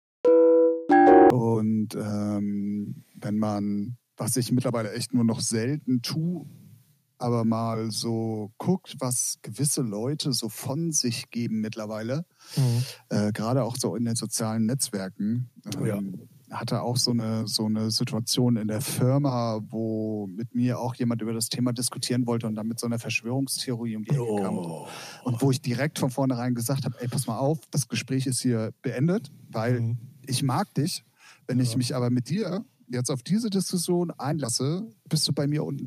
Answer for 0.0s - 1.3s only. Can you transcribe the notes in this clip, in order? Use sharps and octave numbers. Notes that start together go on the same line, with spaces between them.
E4 B4
D4 F4 G5 G#6
E4 F#4 A#4 C#5 F#5